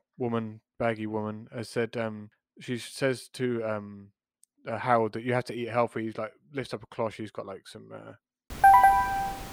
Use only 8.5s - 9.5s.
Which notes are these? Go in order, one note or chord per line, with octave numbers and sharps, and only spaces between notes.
G5
B5
G5